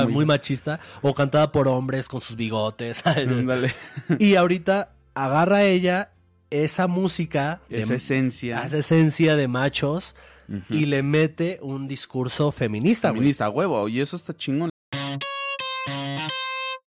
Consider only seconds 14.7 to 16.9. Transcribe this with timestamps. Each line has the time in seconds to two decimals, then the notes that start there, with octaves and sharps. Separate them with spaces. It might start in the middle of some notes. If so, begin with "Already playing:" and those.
14.93 C#3
15.22 C#5
15.60 C5
15.87 C#3
16.17 D#3
16.30 C5